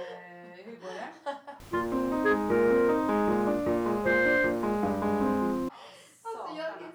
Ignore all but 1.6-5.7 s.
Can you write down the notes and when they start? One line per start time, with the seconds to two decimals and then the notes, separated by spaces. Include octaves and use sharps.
1.73 A#2 F4
1.92 C4
2.12 D#4
2.25 G#4
2.30 G#3
2.50 A#2 A#4
2.70 C4
2.88 D#4
3.09 G#3
3.27 A#2
3.47 D4
3.66 A#2
3.86 G#3
4.05 A#2 C5
4.25 D4
4.44 A#2
4.63 G#3
4.83 G2
5.02 G#3
5.21 C4
5.41 F3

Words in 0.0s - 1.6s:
hur går det?